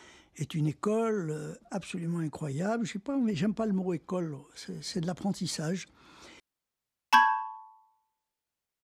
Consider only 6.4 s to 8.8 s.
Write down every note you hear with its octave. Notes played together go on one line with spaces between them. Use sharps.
A5 B5 C#6 G6 G#6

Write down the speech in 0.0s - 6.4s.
est une école euh, absolument incroyable. Je sais pas, mais j'aime pas le mot école. C'est de l'apprentissage.